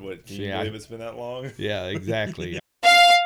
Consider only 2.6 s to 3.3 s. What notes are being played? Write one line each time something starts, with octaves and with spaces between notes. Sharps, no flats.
F5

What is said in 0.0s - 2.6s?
What can you See, I- it's been that long? Yeah, exactly.